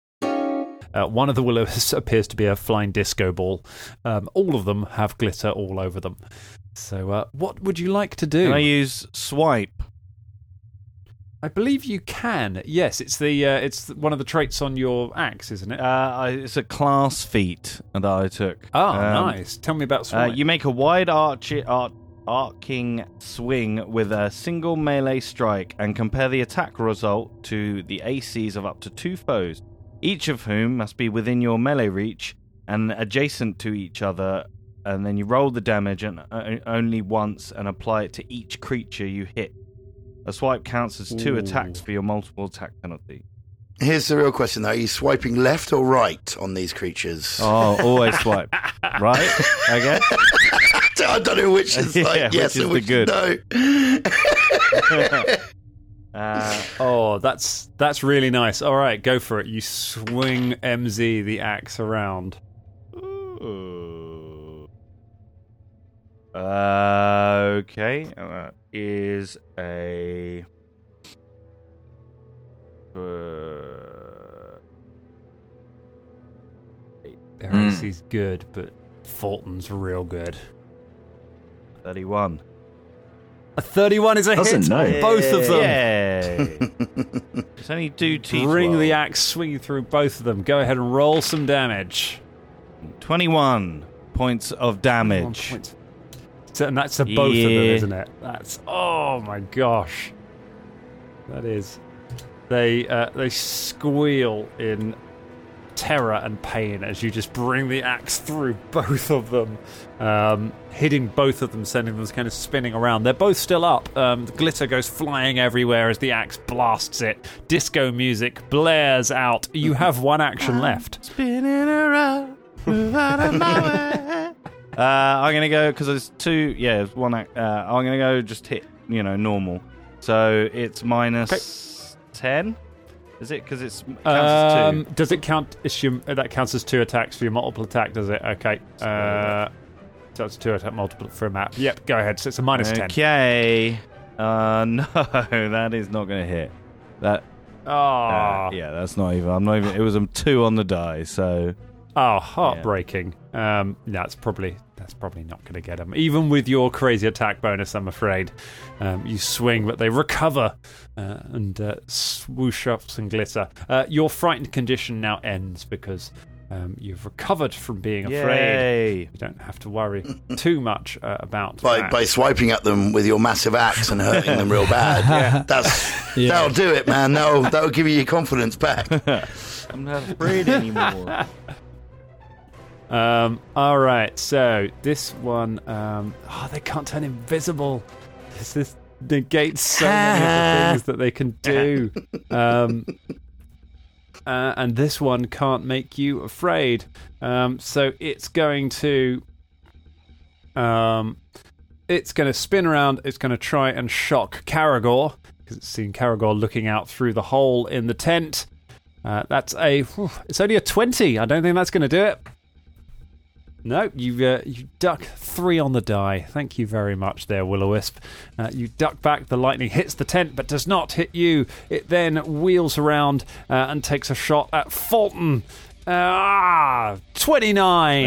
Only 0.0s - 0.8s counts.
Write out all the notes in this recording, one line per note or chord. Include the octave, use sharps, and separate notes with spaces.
C#4 D#4 F4 G4 A4 C#5